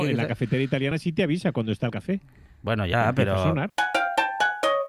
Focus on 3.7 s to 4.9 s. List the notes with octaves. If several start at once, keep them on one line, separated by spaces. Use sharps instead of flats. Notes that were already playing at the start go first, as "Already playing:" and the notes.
F#5 G#5
F5 G5
G5 A5
F#5 G#5
C#5 D#5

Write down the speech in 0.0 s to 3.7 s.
aquí- En la cafetera italiana sí te avisa cuando está el café. Bueno, ya, pero